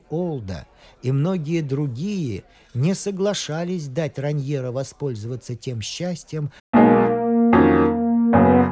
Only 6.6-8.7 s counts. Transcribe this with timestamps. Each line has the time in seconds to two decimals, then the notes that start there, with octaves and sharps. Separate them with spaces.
6.73 B1 B2 G#3 A#3 D#4
7.53 F2 D#3 F#3 C#4
8.33 F#1 F#2 C#3 B3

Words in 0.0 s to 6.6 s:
Олда и многие другие не соглашались дать Раньера воспользоваться тем счастьем,